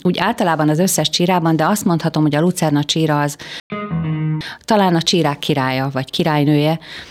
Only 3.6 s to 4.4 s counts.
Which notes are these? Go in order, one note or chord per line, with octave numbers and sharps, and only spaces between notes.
G#3
E2
D#3